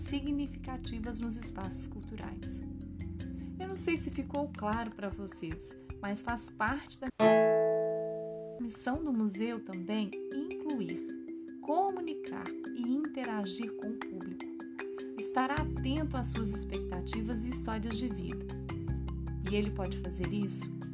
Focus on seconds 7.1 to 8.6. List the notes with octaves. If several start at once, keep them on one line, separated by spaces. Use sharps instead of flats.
E3 A3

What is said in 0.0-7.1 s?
significativas nos espaços culturais. Eu não sei se ficou claro para vocês, mas faz parte da